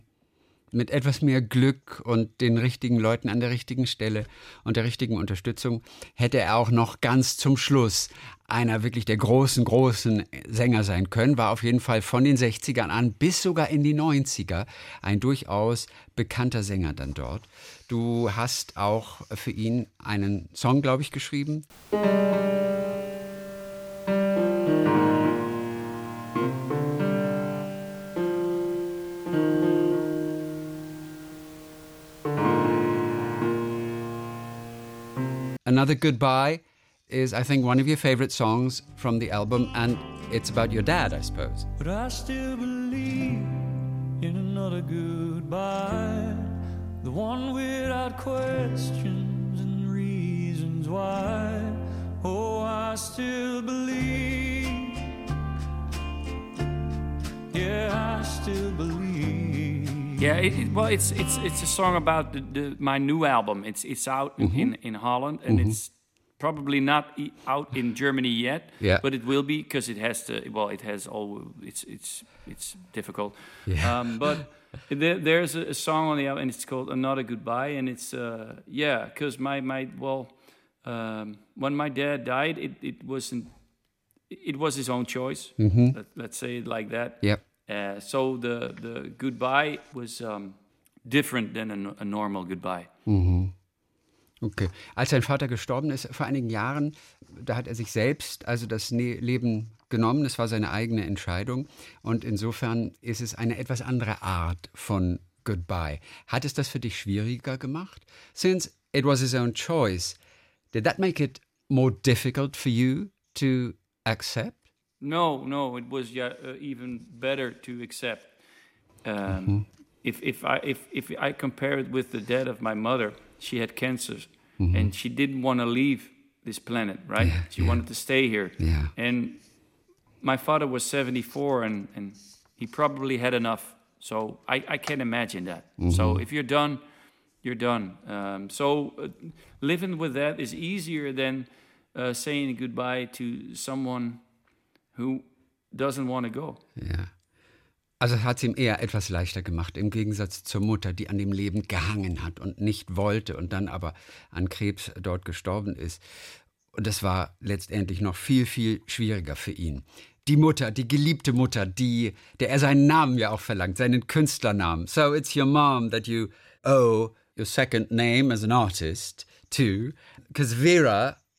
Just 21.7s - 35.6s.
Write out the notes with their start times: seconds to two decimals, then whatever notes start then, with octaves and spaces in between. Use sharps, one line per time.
21.92 G#3
22.03 G3
22.33 G3
24.07 G3
24.36 F3
24.66 D#3
24.86 G#2
24.95 A#2
25.25 A#2
26.35 A#2
26.41 C3
26.70 D3
26.99 G3
28.16 F3
29.26 F3
29.33 D#3
29.62 F3
29.92 D#3
32.25 D3
32.37 G#2
32.45 A#2
32.64 A#2
33.42 A#2
35.16 C3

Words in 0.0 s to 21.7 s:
mit etwas mehr Glück und den richtigen Leuten an der richtigen Stelle und der richtigen Unterstützung hätte er auch noch ganz zum Schluss einer wirklich der großen, großen Sänger sein können, war auf jeden Fall von den 60ern an bis sogar in die 90er ein durchaus bekannter Sänger dann dort. Du hast auch für ihn einen Song, glaube ich, geschrieben.